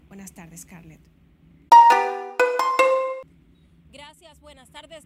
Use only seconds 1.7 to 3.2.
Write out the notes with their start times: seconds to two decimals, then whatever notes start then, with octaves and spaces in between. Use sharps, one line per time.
1.72 A#5
1.90 B3 G4
2.39 B4
2.59 C6
2.79 C5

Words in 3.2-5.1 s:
Gracias, buenas tardes.